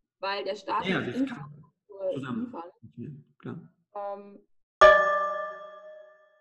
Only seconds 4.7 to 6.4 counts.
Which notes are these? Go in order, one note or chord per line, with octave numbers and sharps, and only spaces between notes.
D5 D#5 D6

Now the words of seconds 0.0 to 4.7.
weil der Staat ja, Infrastruktur liefern, ja, ähm,